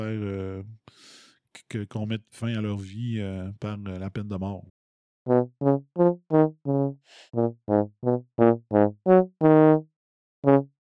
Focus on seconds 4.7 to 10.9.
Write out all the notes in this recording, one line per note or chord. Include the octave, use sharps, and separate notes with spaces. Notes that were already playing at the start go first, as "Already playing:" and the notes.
B2
C#3
F3
D#3
C#3
A#2
G#2
B2
A#2
G#2
F#3
D#3
C#3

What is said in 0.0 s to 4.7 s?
Euh, qu'on mette fin à leur vie par la peine de mort.